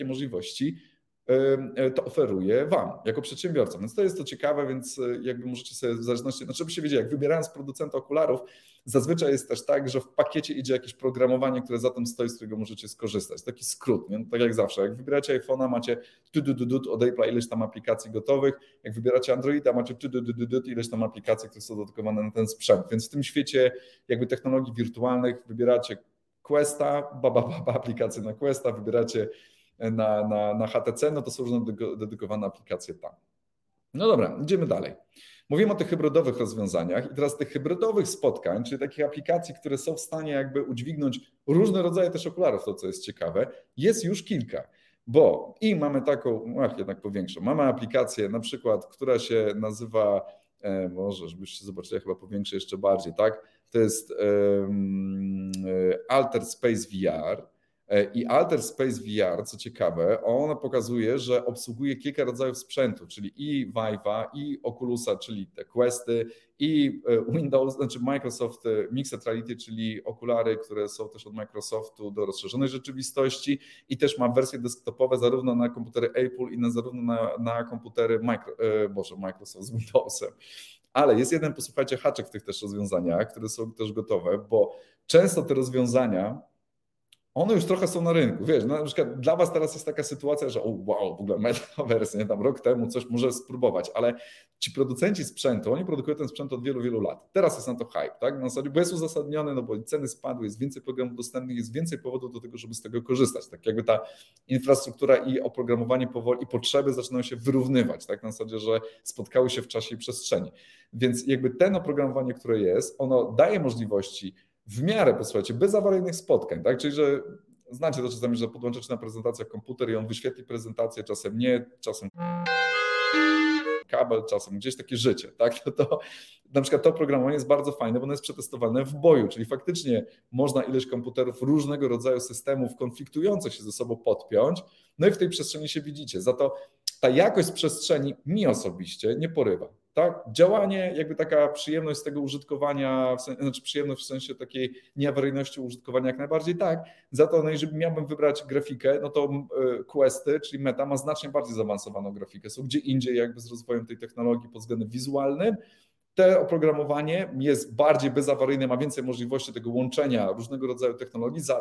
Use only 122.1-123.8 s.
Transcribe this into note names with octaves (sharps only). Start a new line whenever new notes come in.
F3
B4 C5 G5
G#4
D4 D#4
A#4 C#5